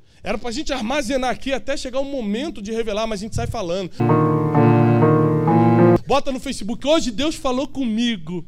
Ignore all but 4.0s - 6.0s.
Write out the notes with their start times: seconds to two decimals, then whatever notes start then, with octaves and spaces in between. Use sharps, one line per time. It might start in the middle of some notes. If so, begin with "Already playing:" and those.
Already playing: A#2 D3
4.09 D#3
4.55 A#2 D3
5.02 D#3
5.47 A#2 E3
5.79 F3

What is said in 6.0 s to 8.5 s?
Bota no Facebook, hoje Deus falou comigo.